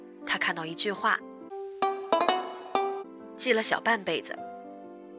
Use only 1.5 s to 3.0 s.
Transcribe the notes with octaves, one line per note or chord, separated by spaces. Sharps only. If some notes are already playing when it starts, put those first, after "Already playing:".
Already playing: G4
G4
E4
F4
F#4
G4